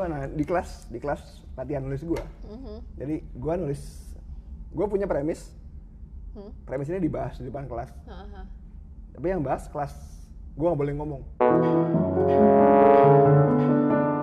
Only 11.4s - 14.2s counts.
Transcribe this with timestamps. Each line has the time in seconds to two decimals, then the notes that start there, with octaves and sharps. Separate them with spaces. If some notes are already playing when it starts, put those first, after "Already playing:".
Already playing: B2 A4
11.50 E3
11.73 E3
11.94 F#2
12.16 C#3 F#4
12.38 G#3
12.59 D4
12.81 A4
13.03 D3
13.25 D3
13.47 B3
13.68 D4
13.90 D4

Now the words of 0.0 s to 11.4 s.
nah di kelas di kelas latihan nulis gue. Mhm. Jadi gue nulis, gue punya premis. Hmm. Premis ini dibahas di depan kelas. Haha. Tapi yang bahas kelas, gue nggak boleh ngomong.